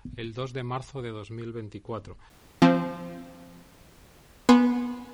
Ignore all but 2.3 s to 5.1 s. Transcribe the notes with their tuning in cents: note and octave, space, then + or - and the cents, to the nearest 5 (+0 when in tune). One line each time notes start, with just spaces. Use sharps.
F3 -20 C4 +0
B3 -15 G#5 +0 C6 +0